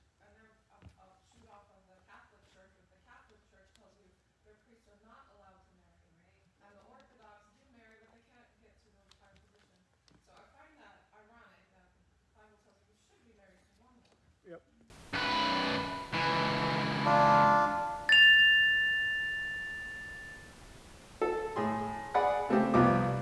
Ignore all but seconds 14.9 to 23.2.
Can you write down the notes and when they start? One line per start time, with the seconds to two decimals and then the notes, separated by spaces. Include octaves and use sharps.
15.14 F#2 B4
16.13 C#2 E3
17.06 D4 F4
18.09 A6 F7
21.22 A4
21.56 A2 G#4 C6
22.14 G#4 D5 F#5 B5 F#6
22.49 C#3 A3 C4 G4
22.74 C2 F3 G3 B3 F4 D6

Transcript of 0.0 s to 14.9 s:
and they're a, a shoot off of the Catholic Church, but the Catholic Church tells you their priests are not allowed to marry. And the Orthodox do marry, but they can't get to the retired position. So I find that ironic that the Bible tells you you should be married to one woman.